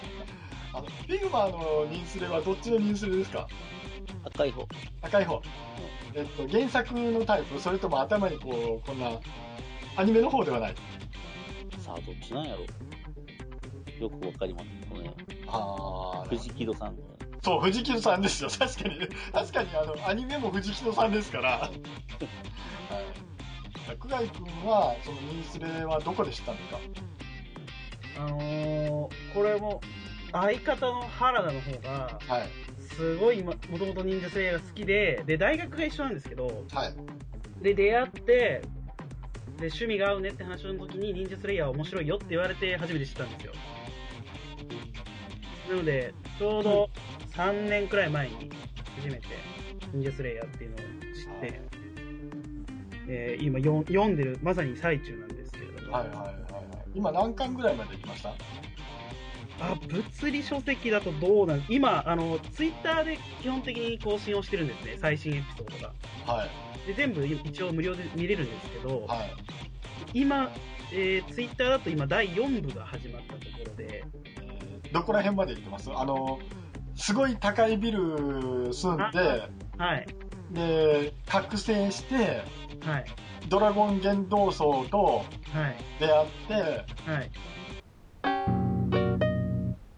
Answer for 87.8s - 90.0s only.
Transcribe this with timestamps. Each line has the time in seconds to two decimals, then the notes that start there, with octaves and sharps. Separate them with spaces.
88.24 C#4 G4
88.47 B1 F#2 A#2
88.92 F#4 A#4 D5
89.21 D#5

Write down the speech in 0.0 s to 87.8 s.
あの、 figmaのニンスレはどっちのニンスレですか？赤い方。赤い方。えっと、原作のタイプそれとも頭にこう、こんな、アニメの方ではない。さあ、どっちなんやろよくわかりますこのあ藤木戸さんの。そう、藤木戸さんですよ。確かに。確かに、あの、アニメも藤木戸さんですから。はい。久我井くんは、そのニンスレはどこで知ったんですか？あのー、これも、相方の原田の方が、はい。すごい、もともと忍者スレイヤーが好きで、で、大学が一緒なんですけど、はい。で、出会って、で、趣味が合うねって話の時に、忍者スレイヤーは面白いよって言われて初めて知ったんですよ。なので、ちょうど 3年くらい前に 初めて忍者スレイヤーっていうのを知って、えー今よ読んでる、まさに最中なんですけれども、はいはいはいはい。今何巻ぐらいまで行きました？あ、物理書籍だとどうなん今、あの、ツイッターで基本的に更新をしてるんですね、最新エピソードが。はい。で、全部一応無料で見れるんですけど、はい。今、えー、ツイッターだと今第4部が始まったところで、えーどこら辺まで行ってます？あの、すごい高いビル住んで、はい、で、覚醒して、はい、ドラゴン幻道層とはい、出会って、はい。